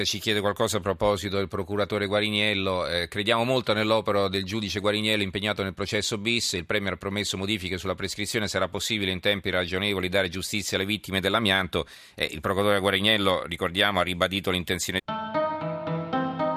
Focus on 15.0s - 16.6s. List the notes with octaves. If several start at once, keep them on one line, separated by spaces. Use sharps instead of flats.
A3
D#4
E3
E3
C4
D#4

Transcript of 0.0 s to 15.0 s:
ci chiede qualcosa a proposito del procuratore Guariniello. Eh, crediamo molto nell'opera del giudice Guariniello impegnato nel processo bis. Il Premier ha promesso modifiche sulla prescrizione. Sarà possibile in tempi ragionevoli dare giustizia alle vittime dell'amianto. Eh, il procuratore Guariniello, ricordiamo, ha ribadito l'intenzione